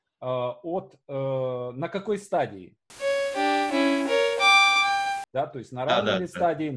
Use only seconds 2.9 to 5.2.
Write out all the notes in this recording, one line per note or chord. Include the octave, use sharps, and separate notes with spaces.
C#5
D4 G4
C#4 E4
A#4 C#5
G5 D6
G5